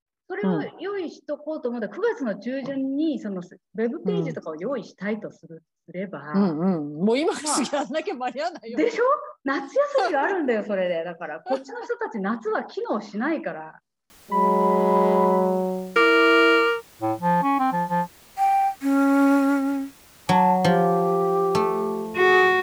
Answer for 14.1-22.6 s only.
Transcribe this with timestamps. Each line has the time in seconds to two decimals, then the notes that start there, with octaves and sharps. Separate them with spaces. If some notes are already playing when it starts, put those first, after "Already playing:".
14.31 F#3 G#3 B5
15.96 E4 A#4 D6
17.01 A2
17.20 F3
17.43 C#4
17.59 C4
17.72 F3
17.89 F3
18.38 G5
18.82 C#4
20.29 F#3 A5
20.64 F3 G4
21.55 A3
22.17 F#4 G#4